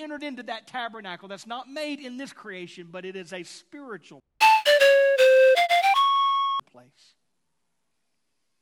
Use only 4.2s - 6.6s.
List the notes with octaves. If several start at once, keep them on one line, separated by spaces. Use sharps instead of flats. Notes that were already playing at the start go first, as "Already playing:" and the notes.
A5
D5
C#5
C5
F5
F5
G5
C#6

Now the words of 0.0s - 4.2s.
entered into that tabernacle that's not made in this creation, but it is a spiritual